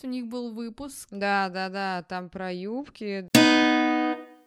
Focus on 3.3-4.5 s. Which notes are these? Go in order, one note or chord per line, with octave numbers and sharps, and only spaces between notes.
B3 D#4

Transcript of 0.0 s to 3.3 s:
У них был выпуск. Да, да, да. Там про юбки.